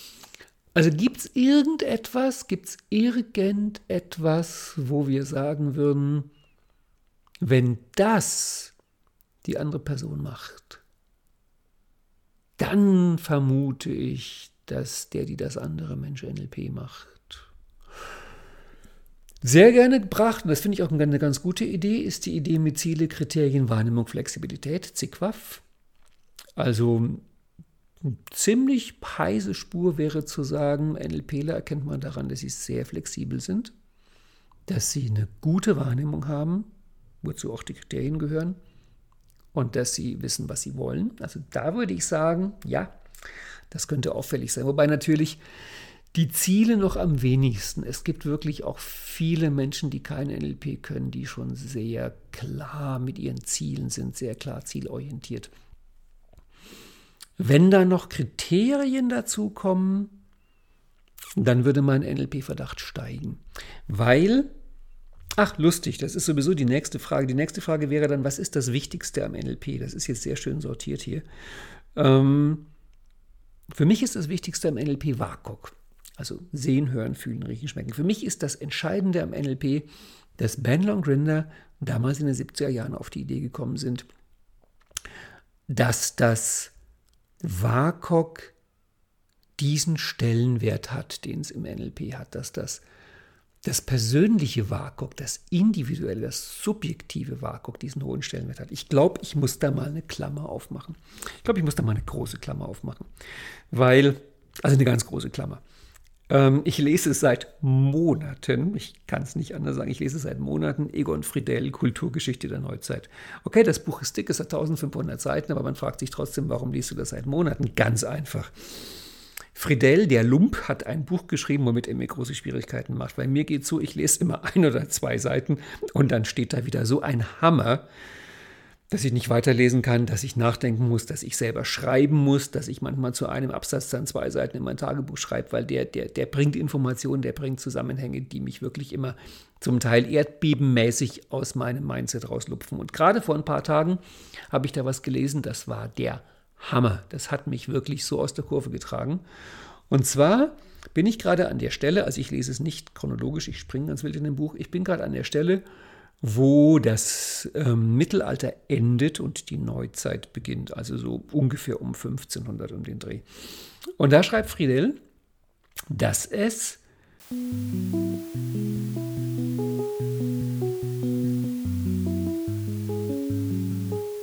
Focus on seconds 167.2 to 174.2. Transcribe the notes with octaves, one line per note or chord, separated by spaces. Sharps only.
B3
G#2
F#3
E4
E4
B2
G#3
B2
E4
B2
B3
G#4
G#4
B2
B3
B2
F#4
B2
B3
B2
B3
F#2
F#3
E4
E4
G#2
G#3
G#4
C#4
G#2
F#3
G#2
G#4